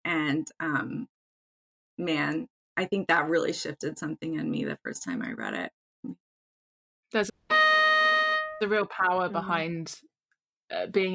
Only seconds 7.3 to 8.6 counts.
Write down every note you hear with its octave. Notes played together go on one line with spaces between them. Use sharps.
D#5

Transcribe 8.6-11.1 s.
a real power mm-hmm. behind uh, being